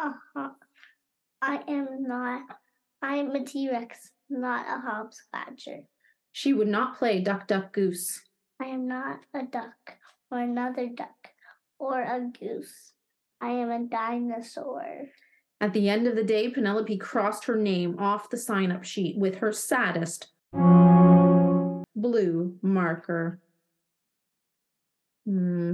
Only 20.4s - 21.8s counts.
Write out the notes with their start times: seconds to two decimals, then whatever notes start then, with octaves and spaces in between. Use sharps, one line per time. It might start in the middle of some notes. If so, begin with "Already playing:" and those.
20.55 F3 F#3 C#4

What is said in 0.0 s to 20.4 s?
a hop. I am not. I am a T Rex, not a hopscotcher. She would not play duck, duck, goose. I am not a duck or another duck or a goose. I am a dinosaur. At the end of the day, Penelope crossed her name off the sign up sheet with her saddest